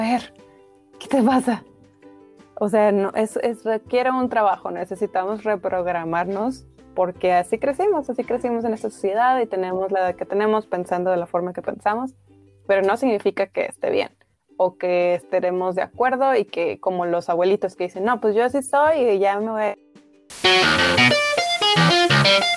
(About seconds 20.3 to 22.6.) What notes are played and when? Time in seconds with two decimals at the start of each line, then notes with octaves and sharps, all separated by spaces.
20.45 F#3
20.62 D#2
20.78 F2
20.98 B2
21.11 D5
21.38 F5
21.62 G#4
21.77 E2
21.90 F4
22.10 C#2
22.25 G3
22.42 F5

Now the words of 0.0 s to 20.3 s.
ver, ¿qué te pasa? O sea, no, es, es, requiere un trabajo, necesitamos reprogramarnos porque así crecimos, así crecimos en esta sociedad y tenemos la edad que tenemos pensando de la forma que pensamos, pero no significa que esté bien o que estaremos de acuerdo y que como los abuelitos que dicen, no, pues yo así soy y ya me voy.